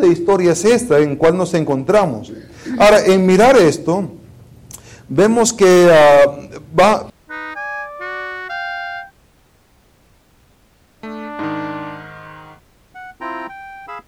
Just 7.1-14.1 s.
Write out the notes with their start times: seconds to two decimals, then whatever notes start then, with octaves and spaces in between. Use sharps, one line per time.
7.30 D#4 B4
7.56 D5 G#5
8.01 F#4
8.50 F5 G5
11.03 A3 D4
11.39 G#2 D#3 D#4
12.95 F#5
13.21 C4 E4 F4 G5 A#5
13.49 G5
13.88 G#4 F5 B5 E6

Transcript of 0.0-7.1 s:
de historia es esta en cual nos encontramos. Ahora, en mirar esto, vemos que ah, va-